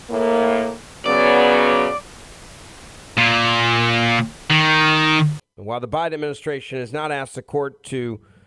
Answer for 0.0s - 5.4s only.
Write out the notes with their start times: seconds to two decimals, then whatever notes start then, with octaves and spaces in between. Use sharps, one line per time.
0.10 A2 A#3
1.06 C#3 F#3 B3 D5
3.17 A#2
4.50 D#3